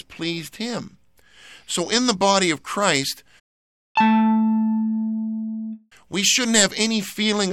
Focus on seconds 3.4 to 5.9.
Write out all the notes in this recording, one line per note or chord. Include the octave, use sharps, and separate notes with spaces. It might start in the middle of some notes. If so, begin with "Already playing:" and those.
A3 A5